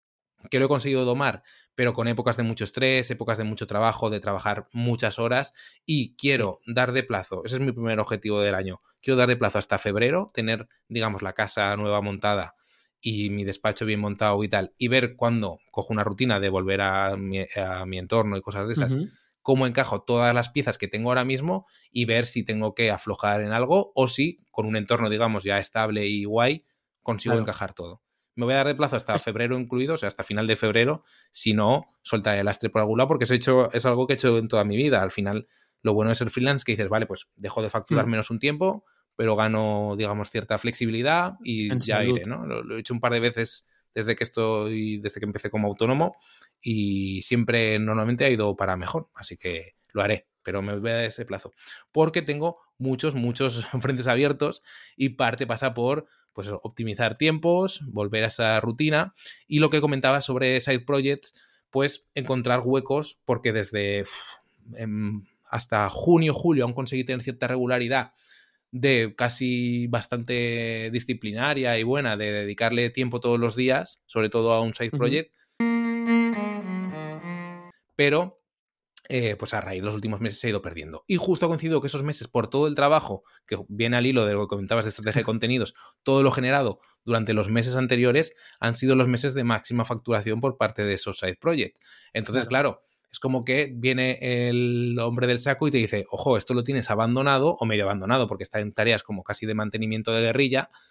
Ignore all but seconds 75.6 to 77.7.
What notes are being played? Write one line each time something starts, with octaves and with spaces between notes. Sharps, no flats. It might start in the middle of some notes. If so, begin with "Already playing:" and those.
Already playing: A#3
A#3
G#3
F#3
D#3
F3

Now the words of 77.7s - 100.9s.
pero eh, pues a raíz de los últimos meses se ha ido perdiendo. Y justo ha coincidido que esos meses, por todo el trabajo que viene al hilo de lo que comentabas de estrategia de contenidos, todo lo generado durante los meses anteriores, han sido los meses de máxima facturación por parte de esos side projects. Entonces, claro es como que viene el hombre del saco y te dice, ojo, esto lo tienes abandonado o medio abandonado porque está en tareas como casi de mantenimiento de guerrilla